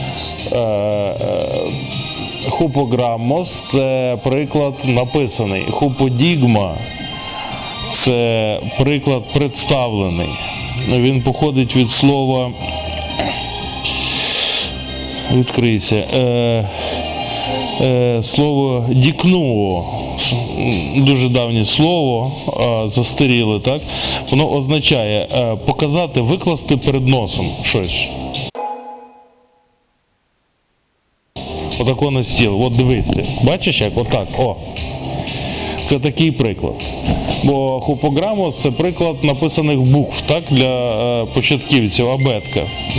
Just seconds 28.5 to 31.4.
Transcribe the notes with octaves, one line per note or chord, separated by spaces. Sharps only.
B3 B4 G#5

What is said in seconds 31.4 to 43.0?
Отако на стіл. От дивися. Бачиш як? Отак. О. Це такий приклад. Бо хупограмос це приклад написаних букв так, для е, початківців, абетка,